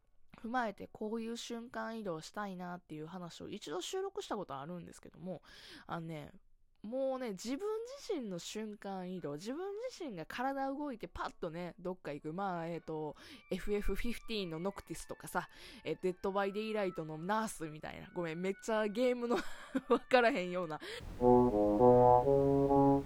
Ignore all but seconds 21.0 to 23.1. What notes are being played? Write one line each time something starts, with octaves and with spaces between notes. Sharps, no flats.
B2
G#2
B2
C#3
C#3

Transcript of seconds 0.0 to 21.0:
踏まえてこういう瞬間移動したいなっていう話を一度収録したことあるんですけども、あのね、もうね、自分自身の瞬間移動、自分自身が体動いてパッとね、どっか行く。まあ、えっ、ー、と、FF15 のノクティスとかさ、えー、 Dead by Daylight のナースみたいな。ごめん、めっちゃゲームのわからへんような、